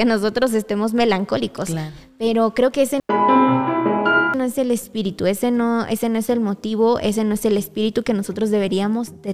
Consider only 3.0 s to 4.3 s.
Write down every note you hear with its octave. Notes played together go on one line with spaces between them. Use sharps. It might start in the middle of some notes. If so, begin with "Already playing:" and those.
G#3 B5
C4
C3
E4
G#3
E4 F6